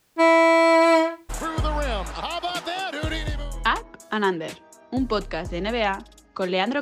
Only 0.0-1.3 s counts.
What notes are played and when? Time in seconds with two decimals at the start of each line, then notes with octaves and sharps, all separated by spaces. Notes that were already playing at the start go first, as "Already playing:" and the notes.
0.19 E4